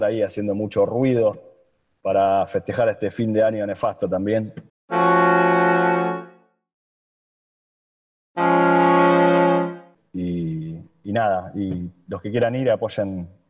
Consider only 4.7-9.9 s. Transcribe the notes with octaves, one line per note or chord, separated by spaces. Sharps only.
F3 A3 C#4 F#4
F3 G#3 C#4